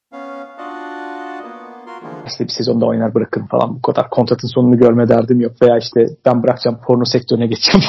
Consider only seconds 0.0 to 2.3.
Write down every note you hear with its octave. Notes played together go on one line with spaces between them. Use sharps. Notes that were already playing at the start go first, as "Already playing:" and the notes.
B3 C#4 F5
D4 F4 F#4 D#5 F#5 A5
A#3 B3
F4 F#4 A#4 C6
D3 E3 F3 G#3 A#3 B3